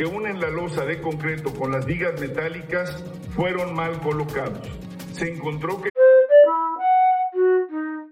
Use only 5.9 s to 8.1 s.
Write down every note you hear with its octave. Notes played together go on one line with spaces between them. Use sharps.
C5
D5
E4
F#5
F#4
D#4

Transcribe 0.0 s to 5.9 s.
unen la losa de concreto con las vigas metálicas fueron mal colocados. Se encontró que